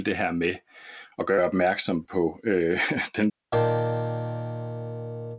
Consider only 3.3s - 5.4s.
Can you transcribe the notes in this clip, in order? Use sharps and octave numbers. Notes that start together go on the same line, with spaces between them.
A#2 D#3 D5 G5 A5 C6